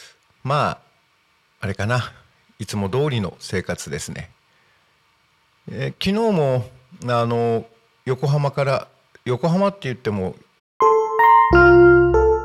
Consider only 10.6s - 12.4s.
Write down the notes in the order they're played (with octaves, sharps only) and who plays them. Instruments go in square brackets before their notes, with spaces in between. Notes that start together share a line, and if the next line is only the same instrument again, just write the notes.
[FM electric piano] A4 C6
A#5 C6
C2 F4 F6
A4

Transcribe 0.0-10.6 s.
まああれかないつも通りの生活ですね、えー昨日もあの横浜から横浜って言っても